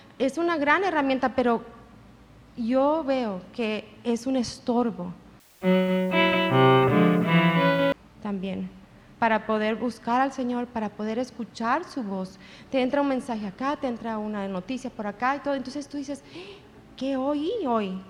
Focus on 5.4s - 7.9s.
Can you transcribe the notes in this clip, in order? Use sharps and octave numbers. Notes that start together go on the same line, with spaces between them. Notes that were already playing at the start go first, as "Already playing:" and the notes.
F#3
F#3 E4
C3
D3 F3 G#3
E3 F3 E4
C#4 B4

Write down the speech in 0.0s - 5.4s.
Es una gran herramienta, pero yo veo que es un estorbo